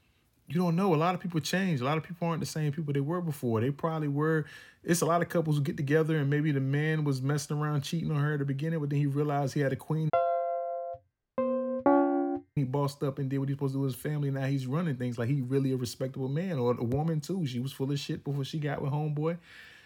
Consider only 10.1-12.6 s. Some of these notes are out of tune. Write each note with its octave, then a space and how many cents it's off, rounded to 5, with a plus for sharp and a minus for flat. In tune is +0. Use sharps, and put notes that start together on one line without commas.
C5 +0 F5 -35
B3 -20 C5 +0
C#4 +35 F4 +0 G5 -20